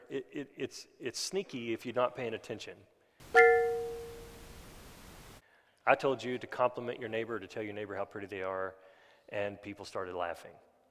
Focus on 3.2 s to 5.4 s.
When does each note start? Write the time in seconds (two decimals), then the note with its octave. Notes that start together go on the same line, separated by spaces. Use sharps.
3.34 A#4 F#5 F6 A6 B6 C7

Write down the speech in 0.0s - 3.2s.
It, it, it's it's sneaky if you're not paying attention.